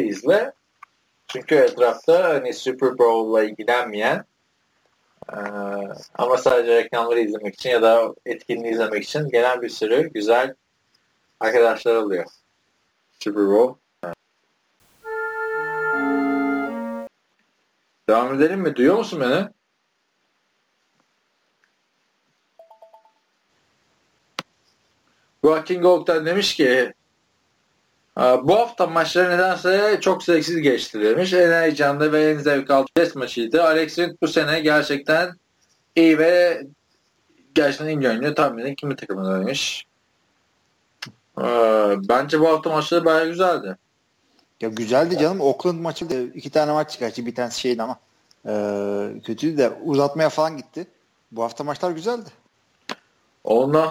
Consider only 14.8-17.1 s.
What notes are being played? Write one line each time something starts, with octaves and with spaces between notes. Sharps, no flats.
A4 F6
D#3
A2 C#4 G#4 F5
A#3 C#5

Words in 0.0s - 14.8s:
izle. Çünkü etrafta hani Super Bowl'la ilgilenmeyen e, ama sadece reklamları izlemek için ya da etkinliği izlemek için gelen bir sürü güzel arkadaşlar oluyor. Super Bowl.